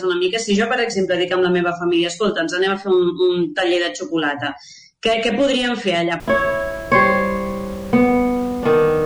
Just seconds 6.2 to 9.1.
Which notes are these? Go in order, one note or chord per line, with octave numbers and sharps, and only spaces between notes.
E4 C#5
G3 C5 C#5
B3
D#3 D4